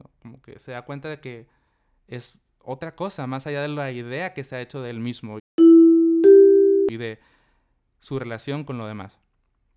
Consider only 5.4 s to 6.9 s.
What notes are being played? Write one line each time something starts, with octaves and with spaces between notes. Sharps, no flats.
E4
G4